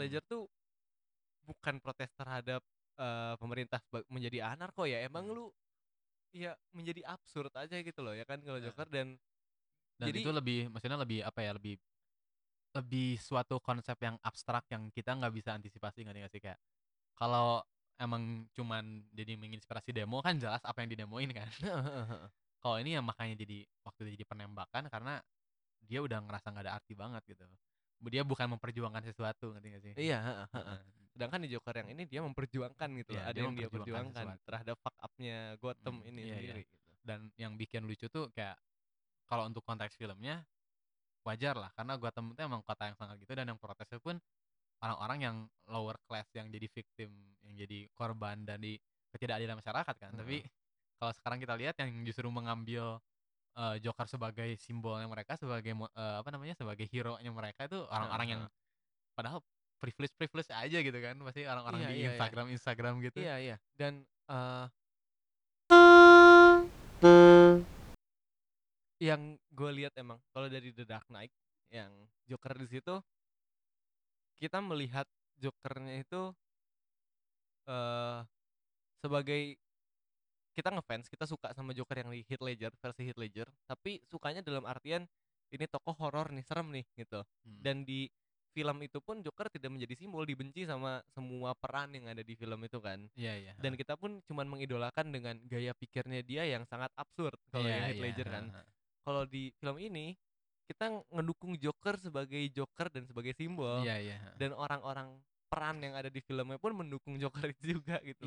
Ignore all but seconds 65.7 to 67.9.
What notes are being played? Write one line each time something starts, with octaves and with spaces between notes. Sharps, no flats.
F4
F3